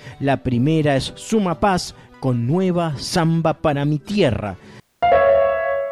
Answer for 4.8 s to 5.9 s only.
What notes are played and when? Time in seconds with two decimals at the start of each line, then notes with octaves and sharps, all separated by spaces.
5.02 F5
5.12 C#5 E5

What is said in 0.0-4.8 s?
La primera es Suma Paz con nueva samba para mi tierra.